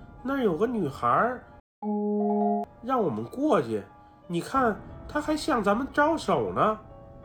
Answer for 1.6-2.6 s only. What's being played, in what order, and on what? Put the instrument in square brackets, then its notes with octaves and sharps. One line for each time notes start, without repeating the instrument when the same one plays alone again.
[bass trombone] G#3 [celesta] G#5
[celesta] F5
G#5
F5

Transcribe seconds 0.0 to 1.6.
那儿有个女孩，